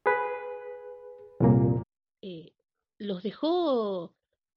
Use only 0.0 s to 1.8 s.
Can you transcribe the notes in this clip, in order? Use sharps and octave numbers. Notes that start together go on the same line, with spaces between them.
G#4 B4
C2 F2 A#2 A#3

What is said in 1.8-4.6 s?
eh, los dejó